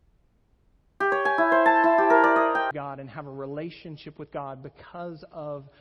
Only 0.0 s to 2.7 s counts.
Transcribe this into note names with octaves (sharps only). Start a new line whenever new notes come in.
G4
C#5
G#5
E4
C5
A5
E4
G4
A#4
D5
D#5
G5